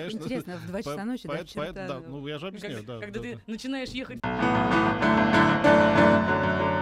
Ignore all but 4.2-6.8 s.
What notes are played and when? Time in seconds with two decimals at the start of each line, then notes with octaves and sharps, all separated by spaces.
4.24 B1
4.39 A2 E3 B3
4.55 B1
4.71 A2 E3 B3
4.86 G1
5.01 F#2 D3 A3 E4
5.17 G1
5.33 F#2 D3 A3 E4
5.49 F#1
5.64 F#2 E3 A3 D4
5.80 F#1
5.96 F#2 E3 A3 D4
6.12 F#2
6.28 D3 F#3
6.43 F#2
6.59 D3 F#3